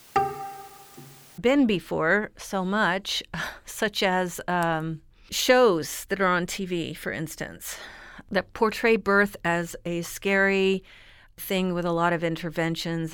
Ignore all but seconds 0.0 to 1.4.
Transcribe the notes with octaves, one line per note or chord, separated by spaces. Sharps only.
G4